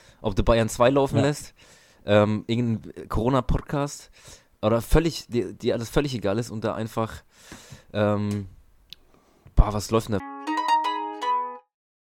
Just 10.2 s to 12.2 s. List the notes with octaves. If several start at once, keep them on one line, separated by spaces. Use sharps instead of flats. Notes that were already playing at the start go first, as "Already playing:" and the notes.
Already playing: C#4 G#4
D#4 A#5
B5
A#5
G#4 B5
B3 B5